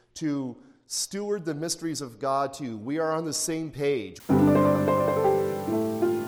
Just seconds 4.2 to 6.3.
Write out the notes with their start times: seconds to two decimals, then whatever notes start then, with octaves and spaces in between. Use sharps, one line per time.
4.29 G2 D3 G3 C4
4.39 D4
4.47 D5
4.55 C5
4.65 D5
4.75 D5
4.88 C5
4.98 D5
5.08 C5
5.16 A4
5.24 G4
5.67 A2 A3
6.02 F4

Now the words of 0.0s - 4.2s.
to steward the mysteries of God to. We are on the same page.